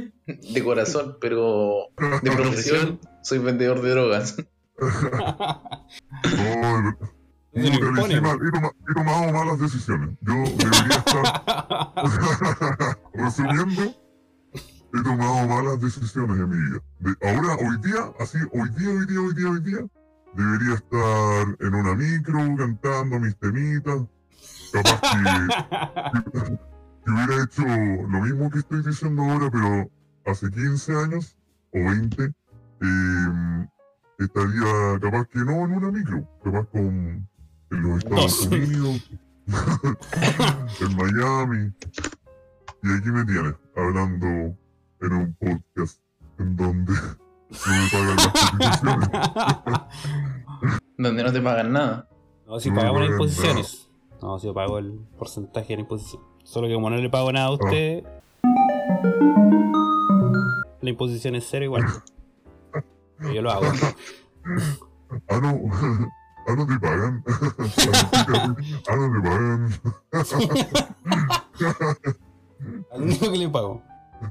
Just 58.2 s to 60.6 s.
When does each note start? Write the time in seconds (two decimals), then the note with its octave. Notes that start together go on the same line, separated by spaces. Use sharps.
58.44 B3
58.56 G5
58.69 D5
58.89 F#3
59.04 A#4
59.21 D4
59.36 G#3
59.52 D#4
59.74 D#6
60.10 G3
60.22 B2
60.34 F6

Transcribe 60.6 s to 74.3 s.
la imposición es cero igual. Pero yo lo hago. Ah, no. Ah, no te pagan. Ah, no te pagan. Al único que le pago.